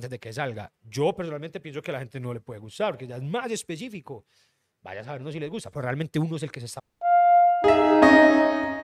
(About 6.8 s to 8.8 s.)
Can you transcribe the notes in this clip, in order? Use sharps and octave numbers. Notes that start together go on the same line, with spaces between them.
F5
D#4 G#4 E5
C#4 D#5